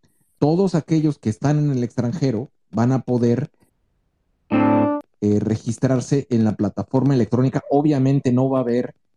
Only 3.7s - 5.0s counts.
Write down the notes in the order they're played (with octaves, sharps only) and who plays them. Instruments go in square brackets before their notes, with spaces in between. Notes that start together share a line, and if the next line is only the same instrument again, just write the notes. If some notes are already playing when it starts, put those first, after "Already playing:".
[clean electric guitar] A2 C4 [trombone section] D4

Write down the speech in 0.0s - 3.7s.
Todos aquellos que están en el extranjero van a poder